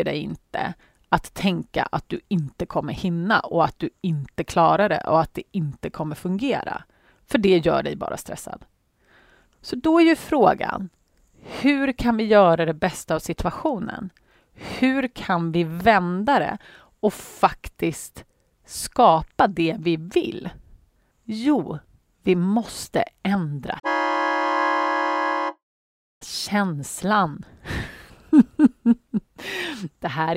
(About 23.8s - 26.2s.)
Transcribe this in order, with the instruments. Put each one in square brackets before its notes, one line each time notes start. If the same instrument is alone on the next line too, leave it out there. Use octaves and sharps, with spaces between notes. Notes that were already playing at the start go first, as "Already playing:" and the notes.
[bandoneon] D#4 F4 C#5 G#5 B5 C6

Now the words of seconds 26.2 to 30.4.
känslan. det här